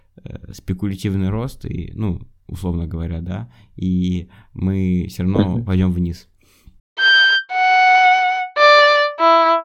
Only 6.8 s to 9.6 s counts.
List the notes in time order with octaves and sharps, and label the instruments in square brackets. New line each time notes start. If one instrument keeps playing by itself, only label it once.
[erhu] G6
F#5
D5
E4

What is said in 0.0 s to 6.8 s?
э, спекулятивный рост и, ну, условно говоря, да, и мы все равно пойдем вниз,